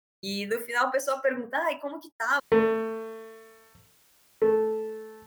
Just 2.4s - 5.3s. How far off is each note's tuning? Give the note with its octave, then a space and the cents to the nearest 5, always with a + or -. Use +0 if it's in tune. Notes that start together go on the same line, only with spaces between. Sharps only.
A3 +25
A3 -10